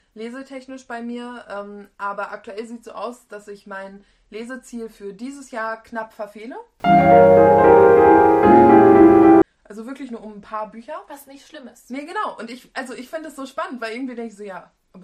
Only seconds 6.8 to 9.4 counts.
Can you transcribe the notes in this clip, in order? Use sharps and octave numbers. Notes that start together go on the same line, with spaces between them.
G2 E3 G3 C#4 F5
G5
C#5 F5
A#4 C#5
G#4 C5
C5
G4 A#4
G#4
E4 G4
A#2 G#3 C#4 F4 G#4
E4 G4
E4 G4
E4 G4